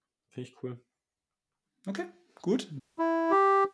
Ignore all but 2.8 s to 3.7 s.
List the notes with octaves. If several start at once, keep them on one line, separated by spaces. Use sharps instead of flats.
E4
G4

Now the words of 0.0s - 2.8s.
finde ich cool. Okay, gut.